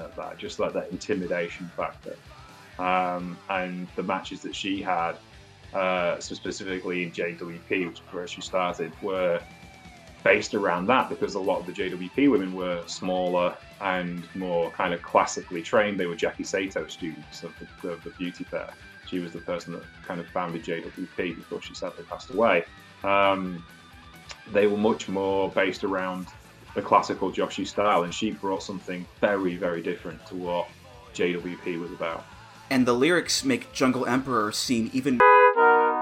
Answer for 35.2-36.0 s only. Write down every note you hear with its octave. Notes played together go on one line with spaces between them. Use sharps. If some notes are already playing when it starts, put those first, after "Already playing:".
Already playing: G#4 B4
B3 D#4 F#4 A#4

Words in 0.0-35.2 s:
at that, just like that intimidation factor. Um, and the matches that she had, uh, so specifically in JWP, which is where she started, were based around that because a lot of the JWP women were smaller and more kind of classically trained. They were Jackie Sato students of the, of the Beauty Pair. She was the person that kind of founded JWP before she sadly passed away. Um, they were much more based around the classical Joshi style, and she brought something very, very different to what JWP was about. And the lyrics make Jungle Emperor seem even